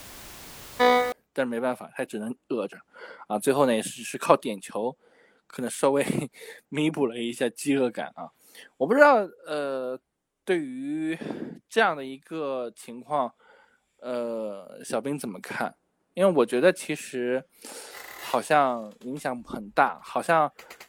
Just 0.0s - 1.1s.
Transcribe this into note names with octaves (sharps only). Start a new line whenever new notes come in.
B3